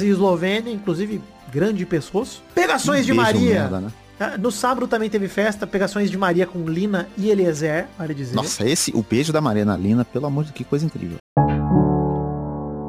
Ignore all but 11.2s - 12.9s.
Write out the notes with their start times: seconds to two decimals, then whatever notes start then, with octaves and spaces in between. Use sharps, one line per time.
11.37 D2 G#5
11.71 D3 F#3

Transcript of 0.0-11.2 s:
e Eslovênia, inclusive grande pescoço. Pegações de Beijo Maria. merda, né? Ah, No sábado também teve festa, pegações de Maria com Lina e Eliezer, vale dizer. Nossa, esse, o beijo da Mariana Lina, pelo amor de Deus, que coisa incrível.